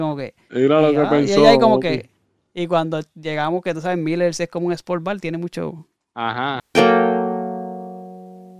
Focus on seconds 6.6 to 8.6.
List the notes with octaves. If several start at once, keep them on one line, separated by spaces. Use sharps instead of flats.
F#3 A#3 A4 G5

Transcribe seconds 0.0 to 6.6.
Como que... Mira lo y, que ah, y pensó. ahí como que... Y cuando llegamos, que tú sabes, Miller's es como un sport bar, tiene mucho, Ajá.